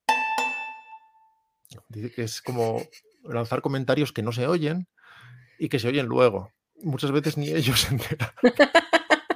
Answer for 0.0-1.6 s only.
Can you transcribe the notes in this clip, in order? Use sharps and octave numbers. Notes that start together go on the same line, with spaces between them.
A5
A5